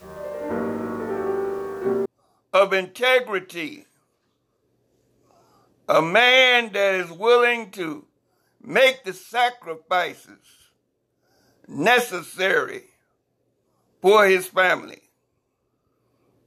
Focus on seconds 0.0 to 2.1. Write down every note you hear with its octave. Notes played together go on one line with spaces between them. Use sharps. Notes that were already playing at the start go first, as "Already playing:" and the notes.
Already playing: D#2 D#3 F#3 D#5
D5
C5
A#4
D4
A1 G2 F#3 A#3 D#4
F#4
A4
G4
F#4
G4
C3 G3 A#3 F#4